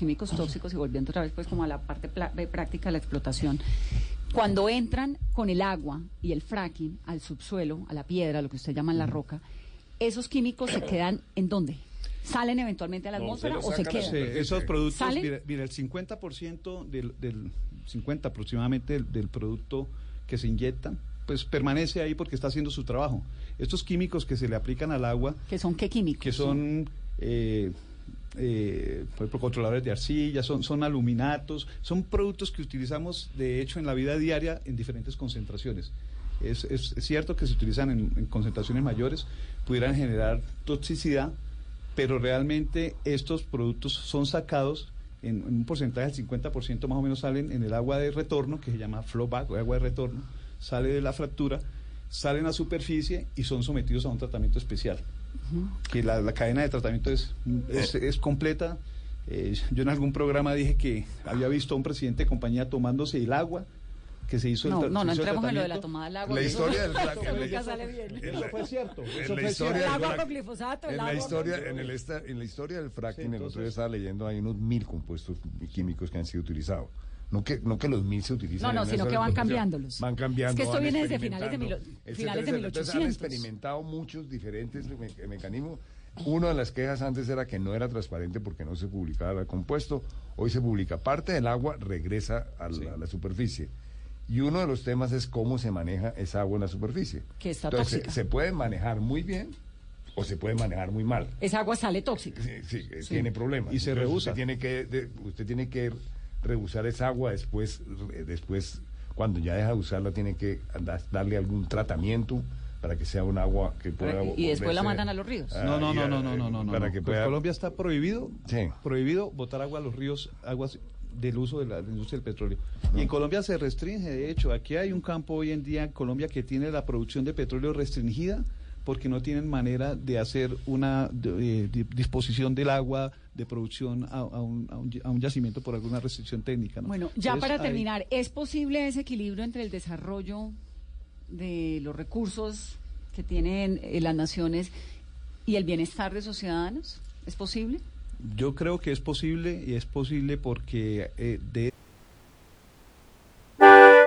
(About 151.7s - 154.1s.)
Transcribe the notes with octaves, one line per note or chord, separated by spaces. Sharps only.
D4 G4 B4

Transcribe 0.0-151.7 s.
químicos tóxicos y volviendo otra vez pues como a la parte de práctica de la explotación, cuando entran con el agua y el fracking al subsuelo, a la piedra, lo que usted llama la roca, esos químicos se quedan en dónde? ¿Salen eventualmente a la atmósfera o se quedan? Sí, esos productos, ¿Salen? mira, mira, el 50% del, del 50 aproximadamente del, del producto que se inyecta, pues permanece ahí porque está haciendo su trabajo. Estos químicos que se le aplican al agua, ¿Que son qué químicos? que son eh, eh, por ejemplo, controladores de arcilla, son, son aluminatos, son productos que utilizamos de hecho en la vida diaria en diferentes concentraciones. Es, es- es cierto que se utilizan en, en concentraciones mayores, pudieran generar toxicidad, pero realmente estos productos son sacados en, en un porcentaje del 50% más o menos salen en el agua de retorno, que se llama flowback o agua de retorno, sale de la fractura, salen a superficie y son sometidos a un tratamiento especial. Que la, la cadena de tratamiento es, es, es completa. Eh, yo en algún programa dije que había visto a un presidente de compañía tomándose el agua que se hizo No, el tra- no, no entremos en lo de la tomada del agua. La historia eso- del frac- eso fue cierto. en Eso la fue historia El del agua con glifosato, el agua historia con- en el esta- en la historia del fracking Sí, el otro día entonces- estaba leyendo hay unos mil compuestos químicos que han sido utilizados no que no que los mil se utilizan No, no, sino que van cambiándolos. van cambiando Es que esto viene desde finales de etcétera, finales de etcétera. Entonces, han 1800. experimentado muchos diferentes me- mecanismos una de las quejas antes era que no era transparente porque no se publicaba el compuesto hoy se publica parte del agua regresa a la, a la superficie y uno de los temas es cómo se maneja esa agua en la superficie Que está entonces se- tóxica. se puede manejar muy bien o se puede manejar muy mal Esa agua sale tóxica. Sí, sí, eh, tiene problemas. Y se rehúsa. Usted tiene que, de- usted tiene que rehusar esa agua después, eh, después cuando ya deja de usarla, tiene que andar- darle algún tratamiento para que sea un agua que pueda. Y después la mandan a los ríos. No, no, no, no, no, no, no. Para no. que Pues pueda. Colombia está prohibido, Sí. prohibido botar agua a los ríos, aguas del uso de la, de la industria del petróleo. Y en Colombia se restringe, de hecho, aquí hay un campo hoy en día en Colombia que tiene la producción de petróleo restringida porque no tienen manera de hacer una de- eh, di- disposición del agua de producción a, a un, a un y- a un yacimiento por alguna restricción técnica. ¿no? Bueno, ya Entonces, para hay- terminar, ¿es posible ese equilibrio entre el desarrollo de los recursos que tienen eh, las naciones y el bienestar de sus ciudadanos? ¿Es posible? Yo creo que es posible y es posible porque eh, de